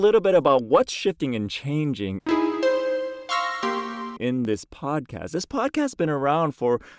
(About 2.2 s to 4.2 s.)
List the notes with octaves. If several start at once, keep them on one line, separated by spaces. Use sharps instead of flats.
D#4 E4 G#4
C5
F5 C6 C#6 E6 F6 A#6
A#3 G4 C6